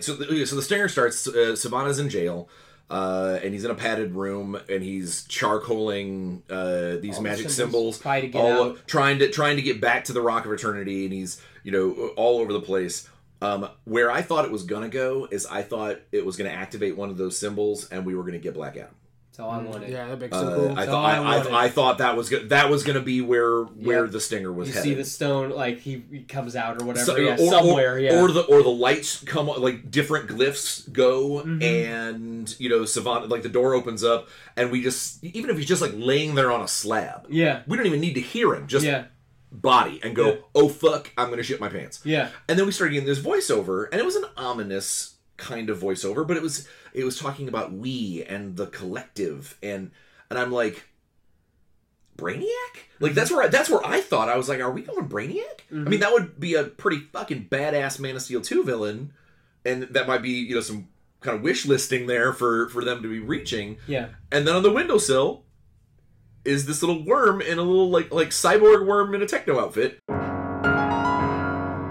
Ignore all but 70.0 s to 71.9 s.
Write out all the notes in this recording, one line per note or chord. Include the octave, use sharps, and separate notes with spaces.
G#1 F#2 C#3 G#3
G#1 F#2 C#3 G#3 F6
G#5
A#5
B5
G#1 F#2 C#3
C#3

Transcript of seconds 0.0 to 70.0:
so the, so the stinger starts. Uh, Sivana's in jail, uh, and he's in a padded room, and he's charcoaling uh, these All magic symbols, symbols, try to get all trying to trying to get back to the Rock of Eternity, and he's you know all over the place. Um, where I thought it was gonna go is I thought it was gonna activate one of those symbols, and we were gonna get Black Adam. That's all I wanted. Yeah, that'd be so Uh, cool. I, That's thought I I, wanted. I, I thought that was go- that was going to be where where Yep. the stinger was You headed. see the stone, like he, he comes out or whatever, So- yeah, or, somewhere, or, yeah. or the or the lights come on, like different glyphs go, Mm-hmm. and you know, Savant like the door opens up, and we just even if he's just like laying there on a slab, yeah, we don't even need to hear him, just yeah, body, and go, Yeah. oh fuck, I'm gonna shit my pants. yeah. And then we started getting this voiceover, and it was an ominous kind of voiceover, but it was it was talking about we and the collective, and and I'm like, Brainiac? Like that's where I, that's where I thought I was like, are we going Brainiac? I mean, mm-hmm. that would be a pretty fucking badass Man of Steel two villain, and that might be you know some kind of wish listing there for for them to be reaching. Yeah. And then on the windowsill is this little worm in a little like like cyborg worm in a techno outfit